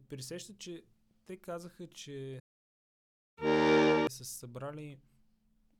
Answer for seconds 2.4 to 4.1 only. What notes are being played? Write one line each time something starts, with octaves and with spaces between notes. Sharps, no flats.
D#2 A#4 D5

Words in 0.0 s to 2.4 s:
присеща, че те казаха, че